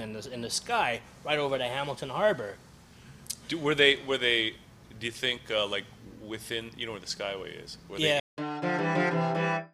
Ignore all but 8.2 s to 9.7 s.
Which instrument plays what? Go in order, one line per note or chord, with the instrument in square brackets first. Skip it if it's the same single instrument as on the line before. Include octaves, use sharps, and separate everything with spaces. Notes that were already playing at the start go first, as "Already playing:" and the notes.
[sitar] D3
D3 F3
E3 G3
D3 F3
C3 E3
E3 G3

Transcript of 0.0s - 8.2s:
in the, in the sky right over the hamilton harbor Do, were they? Were they? Do you think uh, like within? You know where the Skyway is? Were Yeah.